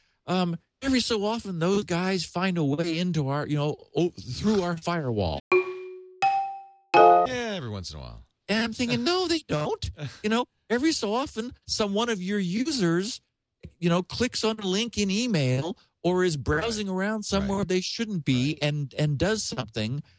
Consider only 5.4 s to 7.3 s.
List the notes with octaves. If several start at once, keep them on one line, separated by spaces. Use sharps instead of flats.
F#4
G5
F3 A4 D#5 G#5